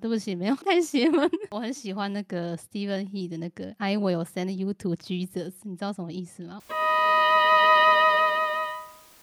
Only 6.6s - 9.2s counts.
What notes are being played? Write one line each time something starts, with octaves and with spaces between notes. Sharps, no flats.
D#5 B5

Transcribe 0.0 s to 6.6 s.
对不起，没有太邪门。我很喜欢那个 Stephen He 的那个 I will send you to Jesus，你知道什么意思吗？